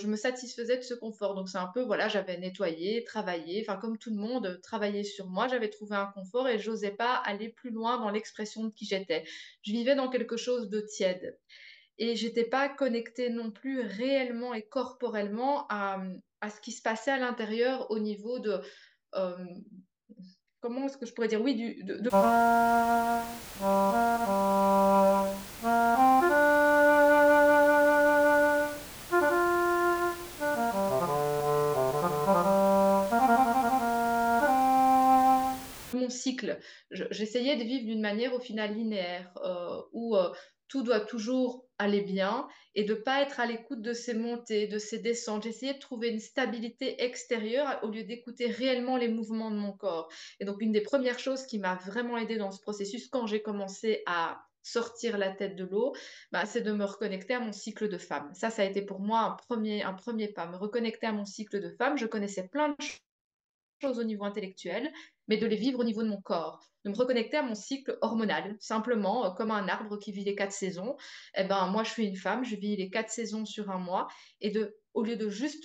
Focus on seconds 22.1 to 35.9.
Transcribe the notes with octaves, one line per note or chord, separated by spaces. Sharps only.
G3
A#3
G3
A#3
A#3
G3
A#3
C4
F4
D4
F4
D4
F4
D4
A#3
G3
C3
F3
D3
D3
C3
D3
F3
D3
G3
F3
G3
A#3
C4
A#3
C4
A#3
C4
A#3
C4
A#3
D4
C4